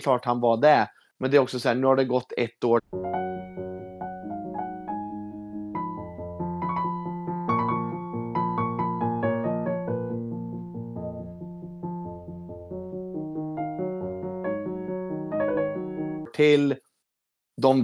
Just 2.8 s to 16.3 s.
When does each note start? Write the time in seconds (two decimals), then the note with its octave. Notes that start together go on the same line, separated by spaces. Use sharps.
2.93 F#2
3.04 F5
3.13 F#3 F#5
3.36 F#3
3.57 F#2
3.79 F#2
4.00 F#3 F#5
4.22 G#2
4.30 F5
4.44 F#3
4.54 G#5
4.58 F#5
4.65 G#2
4.88 G#2 G#5
5.10 G#2
5.31 G#2
5.52 G#2
5.74 F3 B5
5.97 F2
6.18 F2
6.39 F3
6.62 F3 B5
6.69 C#6
6.76 B5
6.84 F3
7.05 F3
7.27 F3
7.48 A#2 C#6
7.59 B5
7.68 F3 C#6
7.92 F3
8.13 A#2
8.35 F3 B5
8.57 A#2 C#6
8.78 F3 B5
9.01 A#2 G#5
9.23 A#2 C#5
9.44 F3 D#5
9.66 F3 C#5
9.87 A#2 B4
10.10 A#2
10.31 F3
10.53 F3
10.74 A#2
10.96 F2 D#5
11.19 F3
11.40 F3
11.62 F3
11.83 F3
12.05 F2
12.27 F3
12.49 F2
12.70 F#3
12.92 F#3
13.14 D#3
13.35 D#3
13.57 D#3 F5
13.78 F#3
14.01 F#2
14.22 F#3
14.44 G#2 C#5
14.66 F#3
14.88 F#3
15.09 D#3
15.31 G#2 D#5
15.40 C#5
15.48 B4
15.53 D#3 C#5
15.75 F#3
15.97 D#3